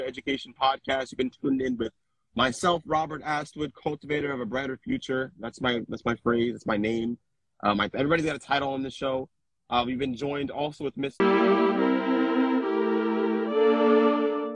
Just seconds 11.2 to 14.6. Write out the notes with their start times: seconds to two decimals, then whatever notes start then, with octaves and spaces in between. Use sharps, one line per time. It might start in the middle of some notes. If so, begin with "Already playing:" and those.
Already playing: G3 A#3 E4 G4
11.78 C4 E4 A#4
12.64 A3 E4 G4 A#4
13.50 A#3 D4 A4 D5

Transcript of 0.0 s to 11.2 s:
Education Podcast. You've been tuned in with myself, Robert Astwood, cultivator of a brighter future. That's my that's my phrase. That's my name. Um, I, everybody's got a title on the show. Uh, we've been joined also with Miss